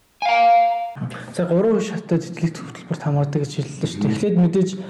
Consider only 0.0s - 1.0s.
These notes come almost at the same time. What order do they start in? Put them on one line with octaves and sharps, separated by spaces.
G#5 F5 A#5